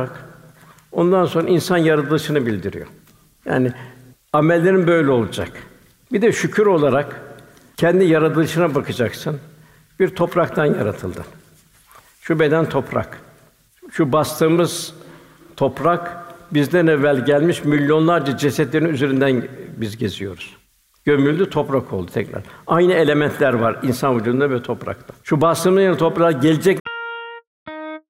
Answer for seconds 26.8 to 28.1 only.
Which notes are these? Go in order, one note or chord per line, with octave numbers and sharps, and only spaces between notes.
A#4
D#4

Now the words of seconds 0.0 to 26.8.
Hak ondan sonra insan yaratılışını bildiriyor. Yani amellerin böyle olacak. Bir de şükür olarak kendi yaratılışına bakacaksın. Bir topraktan yaratıldın. Şu beden toprak. Şu bastığımız toprak bizden evvel gelmiş milyonlarca cesetlerin üzerinden biz geziyoruz. Gömüldü, toprak oldu tekrar. Aynı elementler var insan vücudunda ve toprakta. Şu bastığımız yine toprağa gelecek